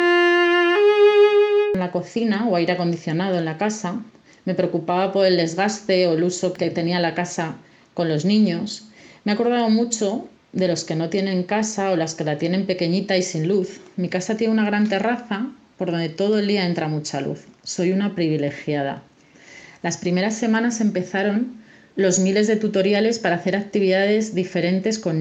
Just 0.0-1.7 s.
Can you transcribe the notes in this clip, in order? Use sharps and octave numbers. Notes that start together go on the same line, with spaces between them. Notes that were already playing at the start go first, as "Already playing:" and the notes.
Already playing: F4
G#4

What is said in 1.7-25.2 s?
en la cocina o aire acondicionado en la casa. Me preocupaba por el desgaste o el uso que tenía la casa con los niños. Me he acordado mucho de los que no tienen casa o las que la tienen pequeñita y sin luz. Mi casa tiene una gran terraza por donde todo el día entra mucha luz. Soy una privilegiada. Las primeras semanas empezaron los miles de tutoriales para hacer actividades diferentes con